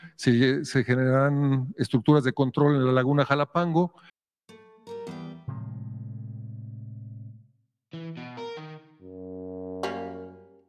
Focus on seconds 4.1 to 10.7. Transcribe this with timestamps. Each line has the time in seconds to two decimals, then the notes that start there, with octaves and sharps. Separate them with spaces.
4.49 A3
4.87 F#3 G3 A#4
5.07 E2 G3 B4 G5
5.47 A2 C3 F3 G#3
7.93 E3
8.17 B2
8.37 A#4
8.57 D#3
9.01 F#2
9.83 G3 A#3 C#4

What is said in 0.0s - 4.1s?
se, se generarán estructuras de control en la laguna Jalapango